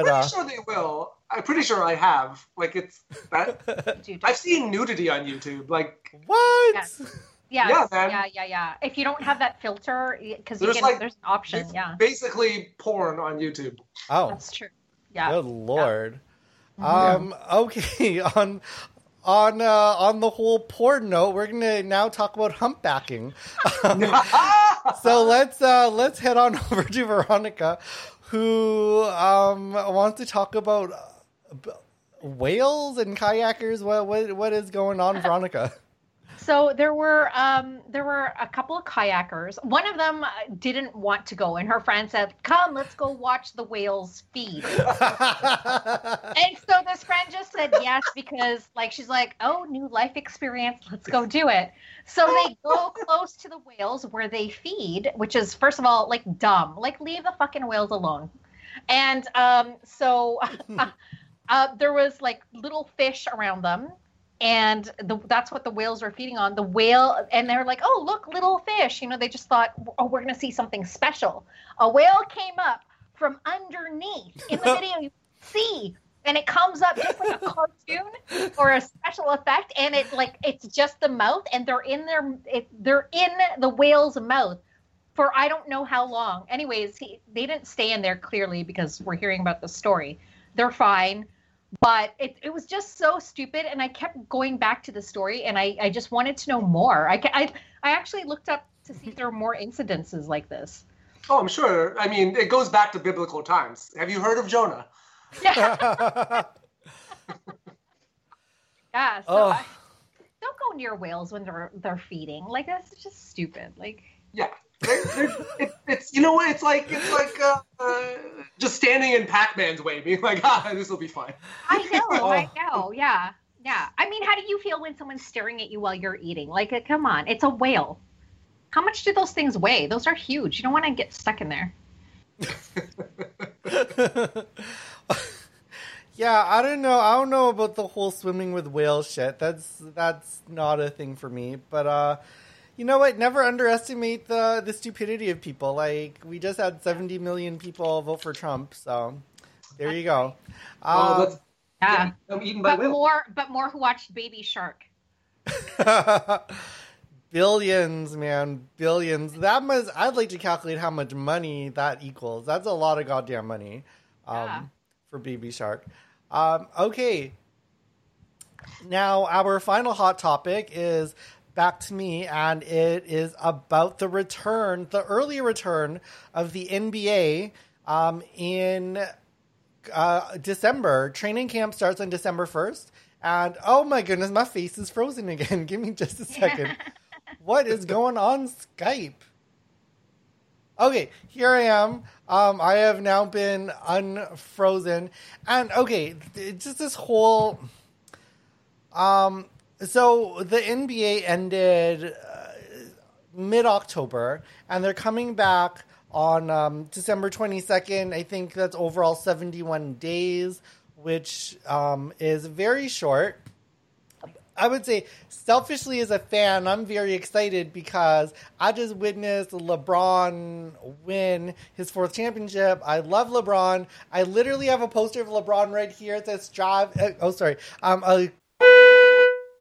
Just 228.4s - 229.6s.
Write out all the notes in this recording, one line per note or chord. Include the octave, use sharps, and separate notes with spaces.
B4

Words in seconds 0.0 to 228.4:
but pretty uh, sure they will. I'm pretty sure I have. Like it's that. I've seen nudity on YouTube. Like what? Yes. Yeah, Yeah, man. yeah, yeah, yeah. If you don't have that filter, because you There's can, like- there's an option. it's Yeah, basically porn on YouTube. Oh, that's true. Yeah. good lord. Um. Okay. On on uh, on the whole porn note, we're gonna now talk about humpbacking. so let's uh, let's head on over to Veronica, who um, wants to talk about uh, b- whales and kayakers. What what what is going on, Veronica? So there were um, there were a couple of kayakers. One of them uh, didn't want to go, and her friend said, "Come, let's go watch the whales feed." and so this friend just said yes because, like, she's like, "Oh, new life experience. Let's go do it." So they go close to the whales where they feed, which is first of all like dumb. Like, leave the fucking whales alone. And um, so uh, there was like little fish around them and the, that's what the whales were feeding on. The whale and they're like oh look little fish. You know they just thought oh we're going to see something special. A whale came up from underneath in the video you see and it comes up just like a cartoon or a special effect and it like it's just the mouth and they're in their it, they're in the whale's mouth for i don't know how long. Anyways he, they didn't stay in there clearly because we're hearing about the story. They're fine but it, it was just so stupid and i kept going back to the story and i, I just wanted to know more I, I, I actually looked up to see if there were more incidences like this Oh, I'm sure. I mean, it goes back to biblical times. Have you heard of Jonah? yeah yeah so Oh. I, don't go near whales when they're they're feeding like that's just stupid like Yeah. They're- they're- it, it's you know what it's like. It's like uh, uh, just standing in Pac-Man's way, being like, ah, this will be fine. I know, I know, yeah, yeah. I mean, how do you feel when someone's staring at you while you're eating? Like, uh, come on, it's a whale. How much do those things weigh? Those are huge. You don't want to get stuck in there. yeah, I don't know. I don't know about the whole swimming with whale shit. That's that's not a thing for me. But uh you know what? Never underestimate the the stupidity of people. Like we just had 70 million people vote for Trump, so there you go. Oh, Um, that's Yeah, eaten by but whales. more, but more who watched Baby Shark. billions, man, billions. That must. I'd like to calculate how much money that equals. That's a lot of goddamn money um, Yeah. for Baby Shark. Um, okay. Now our final hot topic is back to me, and it is about the return, the early return of the NBA um, in uh, December. Training camp starts on December 1st. And oh my goodness, my face is frozen again. Give me just a second. what is going on Skype? Okay, here I am. Um, I have now been unfrozen. And okay, just this whole. Um, so the NBA ended uh, mid October, and they're coming back on um, December 22nd. I think that's overall 71 days, which um, is very short. I would say, selfishly as a fan, I'm very excited because I just witnessed LeBron win his fourth championship. I love LeBron. I literally have a poster of LeBron right here. It says "Strive." Uh, oh, sorry, um, a